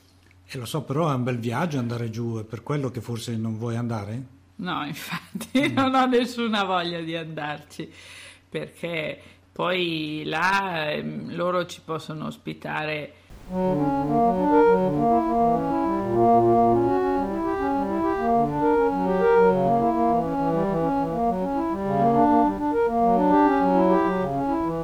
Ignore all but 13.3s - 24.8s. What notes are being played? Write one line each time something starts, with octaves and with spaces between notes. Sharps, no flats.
F#3
D3
C#4
D3
A#3
F#3
D4
A#4
F#3
D3
A#3
E4
A#3
E3
C#4
E4
G3
A#2
A#3
A#2
A#3
A#2
C#4
F#4
C#4
G3
E4
G4
C#4
G3
E4
G4
A#3
D3
D4
A#4
C#4
F#3
G4
A#4
F#3
C#3
A#3
E4
A#3
E3
C#4
E3
G3
E3
C#4
E3
A#3
F#3
C#4
E4
G3
C#3
A#3
D4
A#3
G3
D4
A#4
A#3
F#3
D4
G4
C#4
F#3
E4
G4
F#3
C#3
C#4
E4
E3